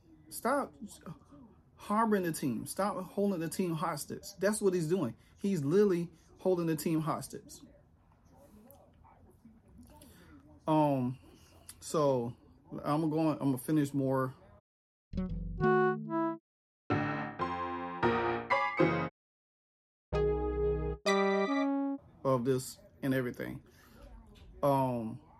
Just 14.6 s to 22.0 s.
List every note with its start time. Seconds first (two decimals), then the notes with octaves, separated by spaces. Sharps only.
15.13 D1 F#3
15.29 F#1 E3
15.60 D#3 A3 F#4
16.08 E4
16.90 A1 D3
17.39 F2 C6
18.03 A#1 E2 A#2 A#4 D#6
18.50 C#5 G#5 B5 D6 B6 C7
18.77 F#1 C#3 E3 C5 D#6 C#7
20.12 B1 D#3 G#4
21.06 G3 D#5 D6 B6
21.47 C#4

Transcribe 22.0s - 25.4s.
of this and everything. Um,